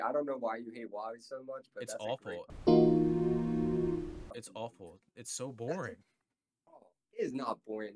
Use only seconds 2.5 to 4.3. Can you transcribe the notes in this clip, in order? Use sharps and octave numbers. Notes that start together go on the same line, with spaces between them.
E3 A#3 D#4 F4 F#4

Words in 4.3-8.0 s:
It's movie. awful. It's so boring. Oh, it is not boring.